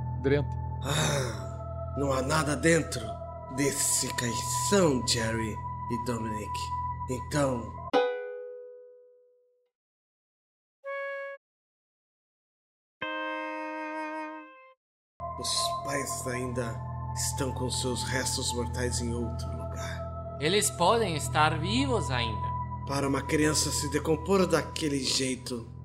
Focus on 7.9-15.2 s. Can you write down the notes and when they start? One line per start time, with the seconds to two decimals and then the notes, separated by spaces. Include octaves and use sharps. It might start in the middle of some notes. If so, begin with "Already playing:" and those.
7.93 G#4 B4 F#5 G5
10.83 C#5
13.02 D#4 C5